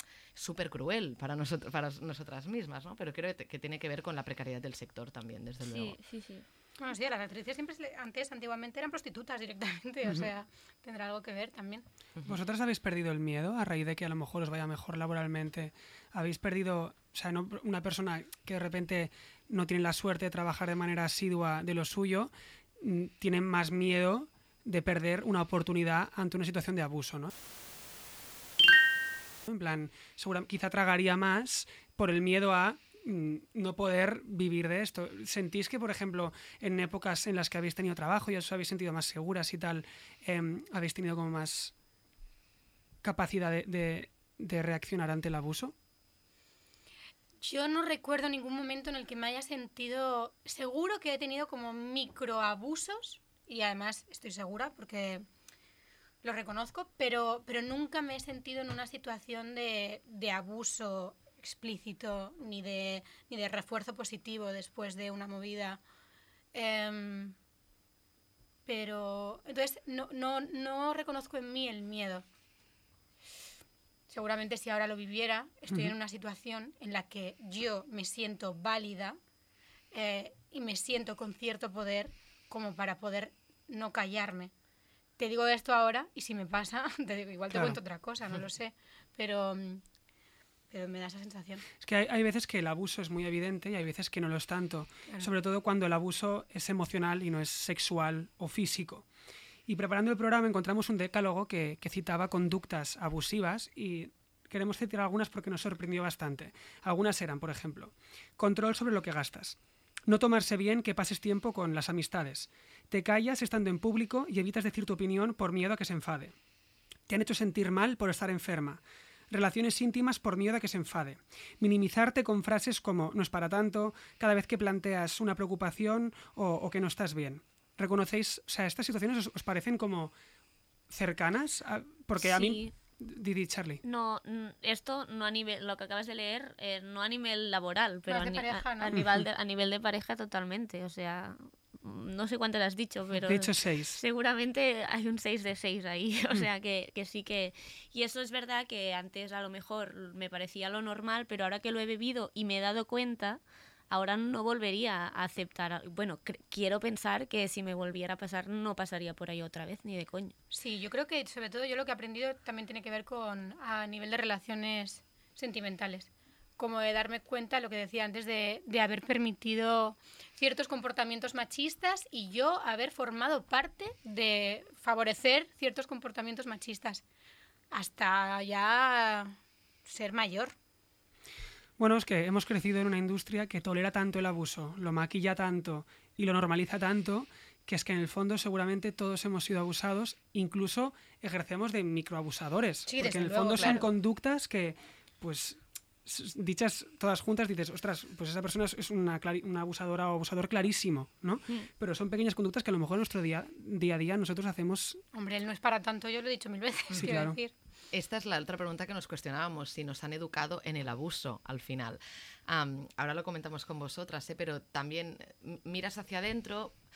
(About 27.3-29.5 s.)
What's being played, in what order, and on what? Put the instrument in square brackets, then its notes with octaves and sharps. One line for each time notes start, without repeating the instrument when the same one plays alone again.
[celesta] G7
F7
G6
A#6